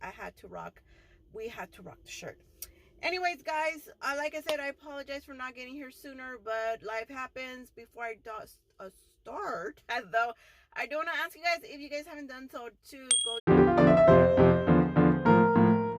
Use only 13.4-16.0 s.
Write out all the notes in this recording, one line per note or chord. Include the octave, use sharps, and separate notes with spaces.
E2 D3 F3 G4
G4
F4
E2 D3 F3 D5
E5
E5
F2 C3 F3 C5
F2 C3 F3
E2 D3 F3
E2 D3 F3
A2 F3 A#4
A2 F3